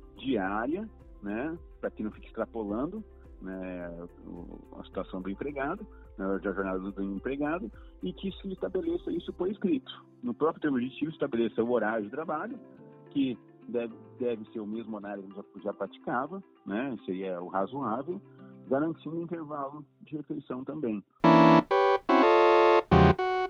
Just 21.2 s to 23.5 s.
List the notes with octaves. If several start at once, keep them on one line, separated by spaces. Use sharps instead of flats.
E3 A#3 C#4 D4 E4
G4 B4 C#5
C4 C#4 E4 F#4
F4 A4 C#5 D#5
E2 C#3 F3 G#3 F#4 G4
F#4